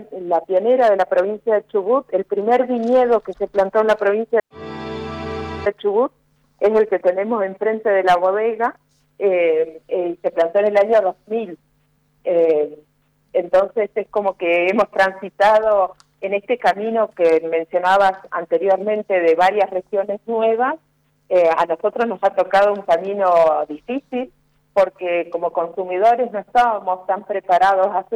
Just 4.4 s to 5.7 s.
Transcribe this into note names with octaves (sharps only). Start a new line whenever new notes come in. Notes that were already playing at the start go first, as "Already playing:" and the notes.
E2 D3 A3 E4 G4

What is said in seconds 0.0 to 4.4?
la, pionera de la provincia de Chubut. El primer viñedo que se plantó en la provincia